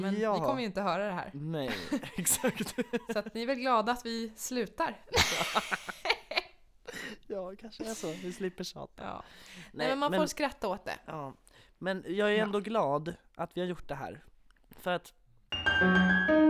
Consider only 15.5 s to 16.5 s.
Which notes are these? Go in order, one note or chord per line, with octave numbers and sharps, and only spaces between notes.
F7
G6
F#3
G6
G#6
D#4